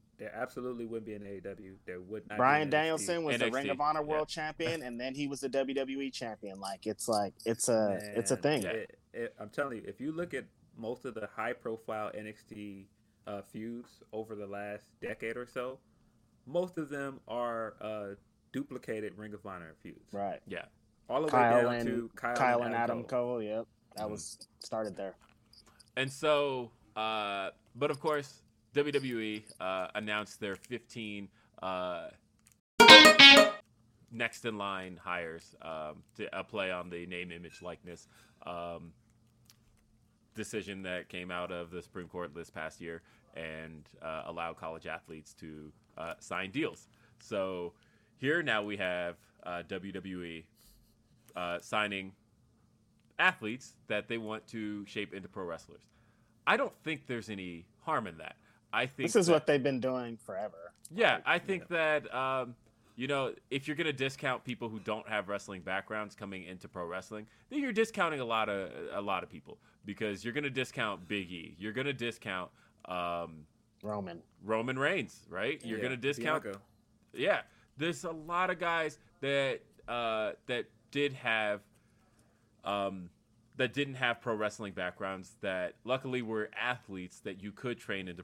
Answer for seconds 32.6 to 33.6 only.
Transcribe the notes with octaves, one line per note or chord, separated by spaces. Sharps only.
A#4
D#4 C5
D#5
C#4
D#5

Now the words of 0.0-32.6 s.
there absolutely wouldn't be an AEW. There would not. Bryan be an NXT. Danielson was the Ring of Honor yeah. World Champion, and then he was the WWE Champion. Like, it's like it's a it's a thing. it- it- I'm telling you, if you look at most of the high-profile NXT uh, feuds over the last decade or so, most of them are uh, duplicated Ring of Honor feuds. Right. Yeah, All the way Kyle down and to Kyle, Kyle, and Adam Cole. Cole. Yep, that was started there. And so, uh, but of course, WWE uh, announced their 15 uh,